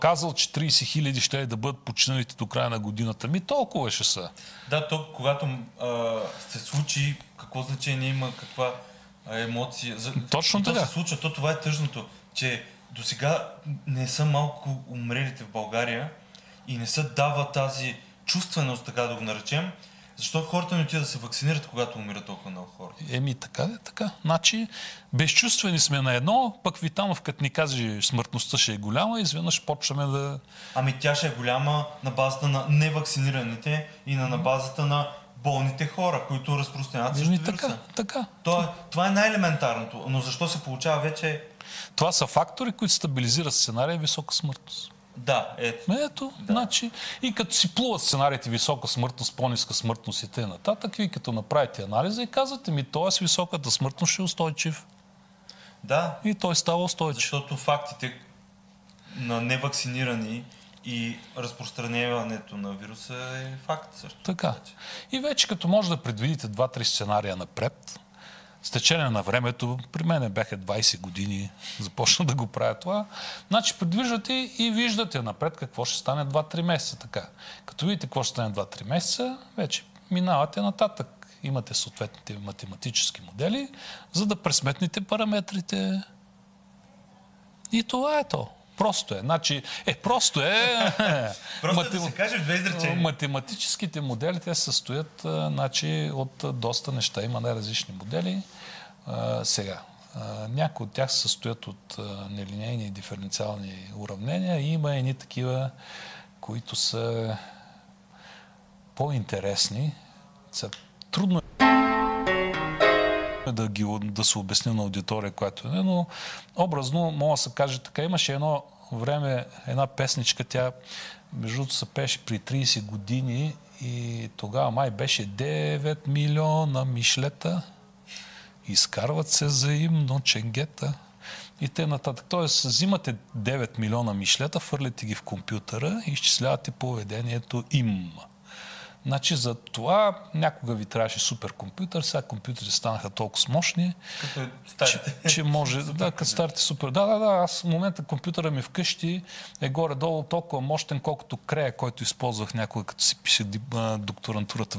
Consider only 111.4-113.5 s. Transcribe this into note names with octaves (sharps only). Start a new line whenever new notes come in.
A3 C4 E5 A5
F#3
D#3
D#4 F#4 G#4 C5 D#5 E5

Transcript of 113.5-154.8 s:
е да, ги, да се обясня на аудитория, която е, но образно мога да се каже така. Имаше едно време една песничка, тя между другото се пеше при 30 години и тогава май беше 9 милиона мишлета. Изкарват се взаимно ченгета. И те нататък. Тоест, взимате 9 милиона мишлета, фърляте ги в компютъра и изчислявате поведението им. Значи за това някога ви трябваше суперкомпютър, сега компютрите станаха толкова мощни, като че, че може... да, като старите супер. Да, да, да, аз в момента компютъра ми вкъщи е горе-долу толкова мощен, колкото крея, който използвах някога, като си пише докторантурата